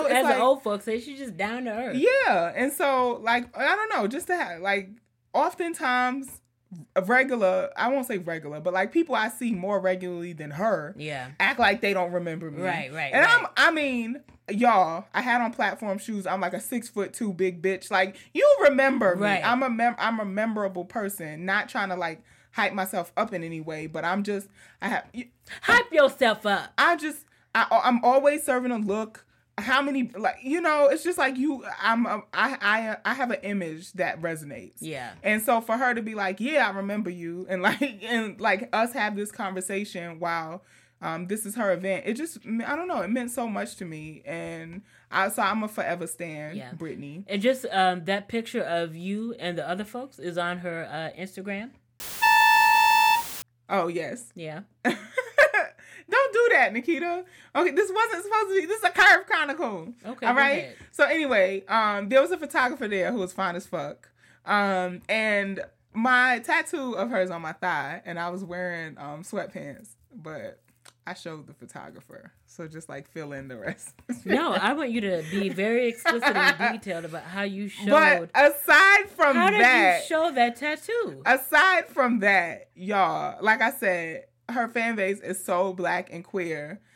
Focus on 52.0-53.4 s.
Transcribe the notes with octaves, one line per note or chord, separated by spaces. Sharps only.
A5 A#5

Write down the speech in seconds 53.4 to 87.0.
Oh yes. Yeah. Don't do that, Nikita. Okay, this wasn't supposed to be. This is a curve chronicle. Okay, all ahead. So anyway, um, there was a photographer there who was fine as fuck. Um, and my tattoo of hers on my thigh, and I was wearing um sweatpants, but I showed the photographer. So just like fill in the rest. No, I want you to be very explicit and detailed about how you showed. but aside from how did that, you show that tattoo? aside from that, y'all, like I said, her fan base is so black and queer.